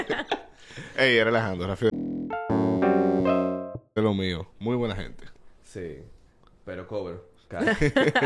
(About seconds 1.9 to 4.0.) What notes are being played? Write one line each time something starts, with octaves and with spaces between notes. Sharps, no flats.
E1
A4 F5
F#2 A2
G3 C4 F#4
C5 D#5 E5